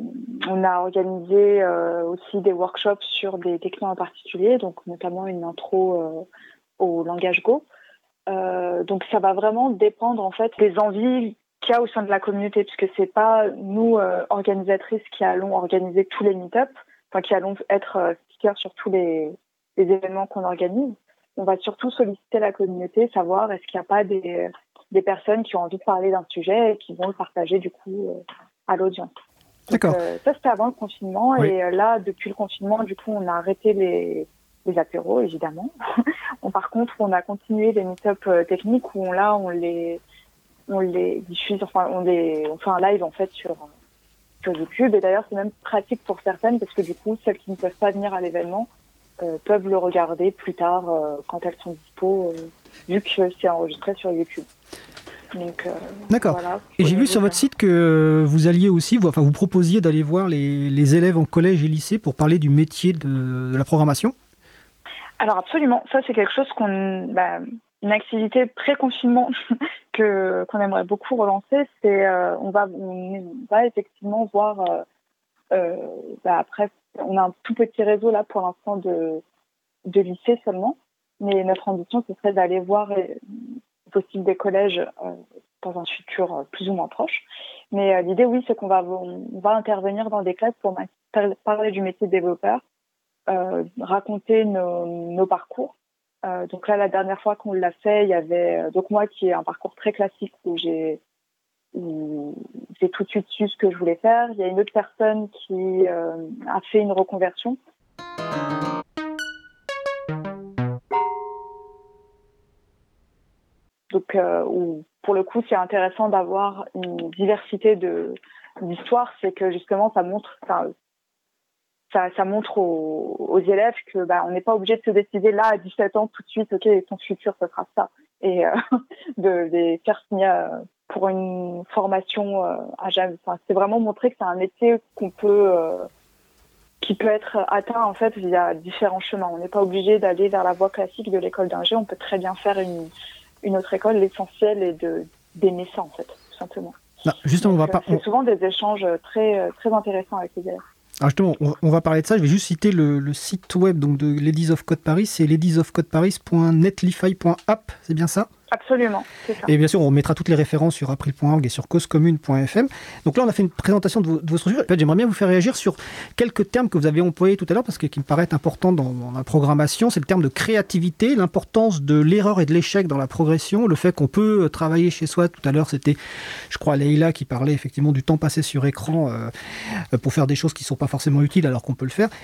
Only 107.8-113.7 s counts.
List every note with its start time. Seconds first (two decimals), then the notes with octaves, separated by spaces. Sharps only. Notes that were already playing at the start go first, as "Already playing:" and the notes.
107.99 F4
108.18 E3 G#3 F4
108.31 D3 C#4 D#4 E5
108.49 D#3 D#4
108.61 F3 A#3
108.97 D#4
109.19 F#6
109.69 C#5
109.86 C#5
110.09 D#3
110.25 G3
110.58 B2
110.91 G4 G#4 F#5 A#5 C6